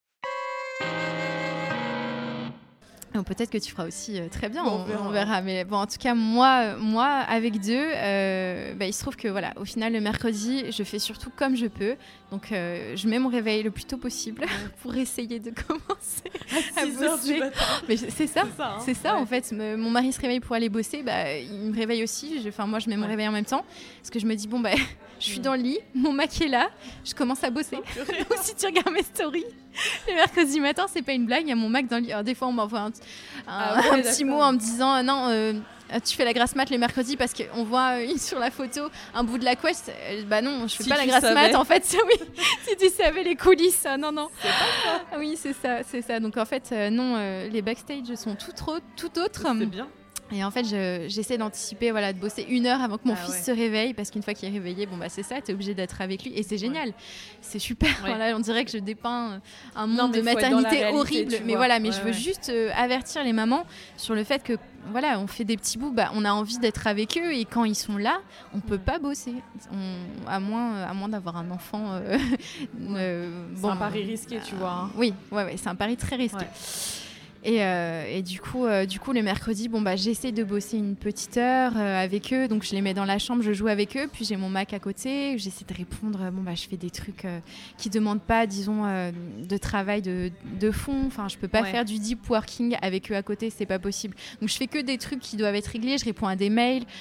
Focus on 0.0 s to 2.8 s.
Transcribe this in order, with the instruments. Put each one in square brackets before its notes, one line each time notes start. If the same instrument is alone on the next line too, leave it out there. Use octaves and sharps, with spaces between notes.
[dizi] C5 [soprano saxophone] C#5 [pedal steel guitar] B5
[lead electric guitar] E3 G4 [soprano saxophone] C#4 [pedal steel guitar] D#4
[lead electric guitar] C#2 A#3 [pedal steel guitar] D#4 B4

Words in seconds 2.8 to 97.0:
Peut-être que tu feras aussi euh, très bien, on, verra. Mais bon, en tout cas, moi, moi avec deux, euh, bah, il se trouve que voilà, au final, le mercredi, je fais surtout comme je peux. Donc, euh, je mets mon réveil le plus tôt possible pour essayer de commencer à, bosser. Mais c'est ça, c'est ça, hein. en fait. mon mari se réveille pour aller bosser, bah, il me réveille aussi. Enfin, moi, je mets mon réveil en même temps parce que je me dis bon bah, je suis dans le lit, mon Mac est là, je commence à bosser. Ou si tu regardes mes stories, le mercredi matin, c'est pas une blague, il y a mon Mac dans le lit. Alors, des fois, on m'envoie un, ah petit mot en me disant euh, non. Euh, tu fais la grasse mat les mercredis parce qu'on voit euh, sur la photo un bout de la quest. bah non, je fais pas la grasse mat en fait. oui, si tu savais les coulisses, non non. Oui, c'est ça, c'est ça. Donc en fait, non, les backstage sont tout, trop, tout autres. C'est bien. Et en fait, j'essaie d'anticiper, voilà, de bosser une heure avant que mon ah fils se réveille, parce qu'une fois qu'il est réveillé, bon bah c'est ça, tu es obligé d'être avec lui, et c'est génial, c'est super. Voilà, on dirait que je dépeins un monde de maternité horrible, mais voilà, mais je veux juste euh, avertir les mamans sur le fait que voilà, on fait des petits bouts, bah, on a envie d'être avec eux, et quand ils sont là, on peut pas bosser, à moins, à moins d'avoir un enfant. Euh, euh, c'est un pari risqué, tu vois. Hein. Oui, ouais, ouais, c'est un pari très risqué. Euh, et, du, coup, euh, du coup, le mercredi, bon, bah, j'essaie de bosser une petite heure euh, avec eux. Donc, je les mets dans la chambre, je joue avec eux. Puis, j'ai mon Mac à côté. J'essaie de répondre. Bon, bah, je fais des trucs qui ne demandent pas, disons, de travail de, de, fond. Enfin, je peux pas faire du deep working avec eux à côté. C'est pas possible. Donc, je fais que des trucs qui doivent être réglés. Je réponds à des mails.